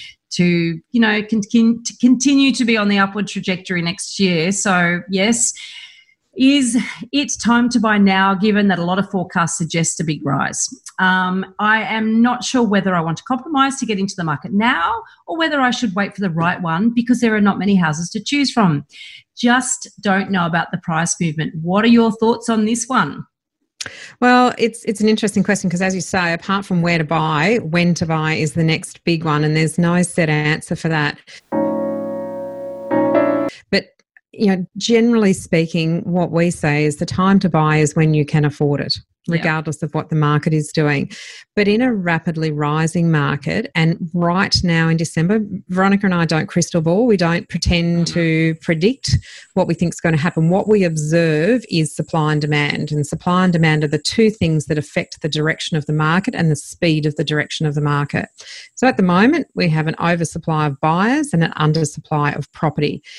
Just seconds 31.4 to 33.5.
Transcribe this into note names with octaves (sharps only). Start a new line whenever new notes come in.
A2 F3 C#4 D#4
A#2 F3 C#4 D#4
D4 E4